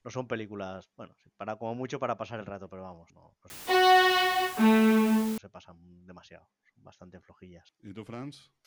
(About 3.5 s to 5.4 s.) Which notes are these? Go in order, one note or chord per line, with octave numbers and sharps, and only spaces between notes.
F#4
A3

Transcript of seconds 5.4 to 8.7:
se pasan demasiado. Son bastante flojillas. ¿Y tú, Franz?